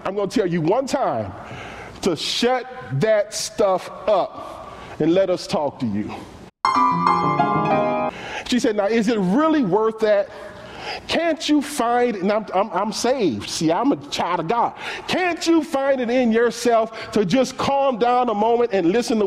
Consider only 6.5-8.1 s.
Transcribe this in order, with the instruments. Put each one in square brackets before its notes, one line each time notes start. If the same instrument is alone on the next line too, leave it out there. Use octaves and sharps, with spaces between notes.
[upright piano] C6
[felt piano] C4 [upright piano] B5 D6
[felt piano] F3
[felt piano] F4 [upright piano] G#5 C6
[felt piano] D3
[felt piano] G#3 [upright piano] F5 G#5
[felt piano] D#3
[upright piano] G#5
[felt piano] B3 [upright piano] D#5 G5